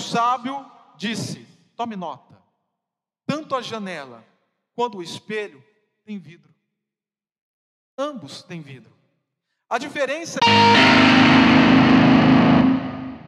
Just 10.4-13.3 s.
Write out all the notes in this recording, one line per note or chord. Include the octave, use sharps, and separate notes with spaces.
G#2 A#4
D#2 C3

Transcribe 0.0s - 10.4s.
sábio disse: Tome nota. Tanto a janela quando o espelho tem vidro. Ambos têm vidro. A diferença